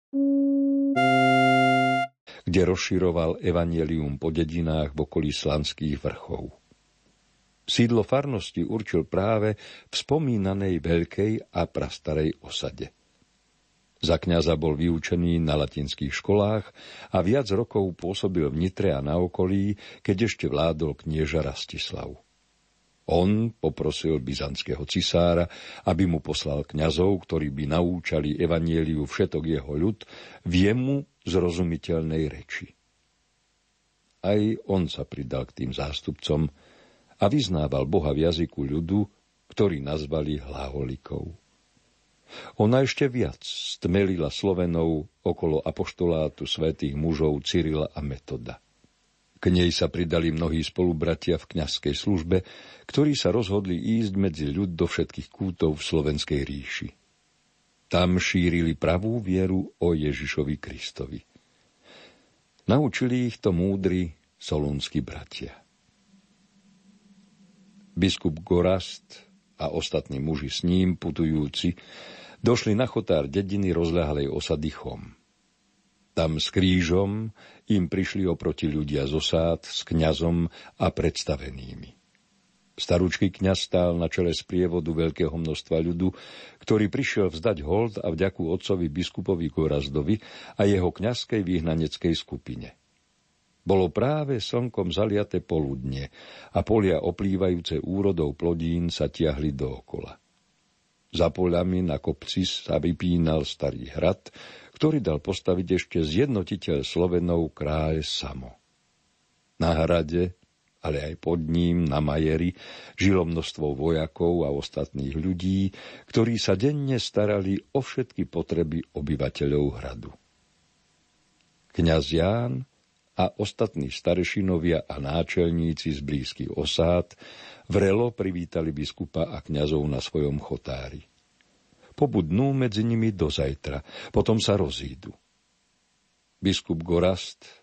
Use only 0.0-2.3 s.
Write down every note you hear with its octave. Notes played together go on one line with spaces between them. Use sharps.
C#4
C3 F5